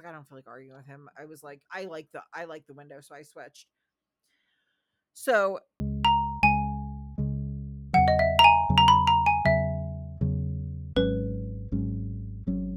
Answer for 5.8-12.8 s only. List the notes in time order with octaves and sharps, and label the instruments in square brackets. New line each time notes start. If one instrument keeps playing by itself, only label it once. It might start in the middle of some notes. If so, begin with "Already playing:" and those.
Already playing: [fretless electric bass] C#2 C#3 G#3
[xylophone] A#5
[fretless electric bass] C#2 C#3 G#3 [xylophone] G#5
[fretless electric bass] C#2 C#3 G#3
[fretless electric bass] E2 C#3 F#3 [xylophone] F#5
[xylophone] D#5
E5
A#5
G#5
[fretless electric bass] E2 C#3 F#3
[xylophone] A#5
B5
A#5
G#5
[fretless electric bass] E2 C#3 F#3 [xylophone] E5
[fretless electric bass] E2 C#3 F#3
[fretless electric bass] G#1 G#2 F#3 C#4 [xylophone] B4
[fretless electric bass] G#1 G#2 F#3 C#4
G#1 G#2 F#3 C#4